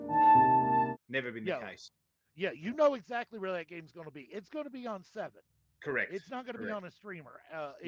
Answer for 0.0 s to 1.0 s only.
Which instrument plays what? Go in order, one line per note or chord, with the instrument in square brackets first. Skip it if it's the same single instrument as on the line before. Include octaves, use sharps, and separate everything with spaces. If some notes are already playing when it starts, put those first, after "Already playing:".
Already playing: [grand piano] A#3 D4
[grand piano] D#3 [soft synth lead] A5
[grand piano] C3
[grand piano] A#3 [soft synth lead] A5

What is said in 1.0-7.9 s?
Never been Yeah. the case. Yeah, you know exactly where that game's going to be. It's going to be on seven. Correct. It's not going to be on a streamer uh, Yeah.